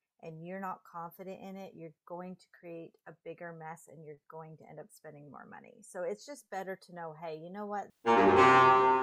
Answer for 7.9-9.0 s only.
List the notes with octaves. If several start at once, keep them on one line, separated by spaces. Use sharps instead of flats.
A#2
G2
F#2
C3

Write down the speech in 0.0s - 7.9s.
and you're not confident in it, you're going to create a bigger mess and you're going to end up spending more money. So it's just better to know, hey, you know what?